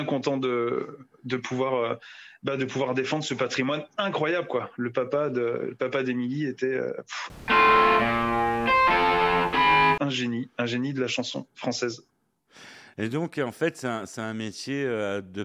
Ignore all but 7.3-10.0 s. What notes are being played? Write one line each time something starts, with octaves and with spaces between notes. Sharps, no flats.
A3 F4
A#2
C5
F3 A4
G#4 B5